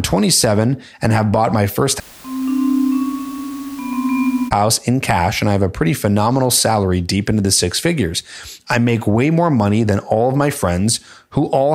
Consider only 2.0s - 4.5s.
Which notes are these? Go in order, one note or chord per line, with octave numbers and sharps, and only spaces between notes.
C4
C4
D4
C4
C#4
B3
C4
B3
B3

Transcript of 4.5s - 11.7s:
house in cash, and I have a pretty phenomenal salary deep into the six figures. I make way more money than all of my friends who all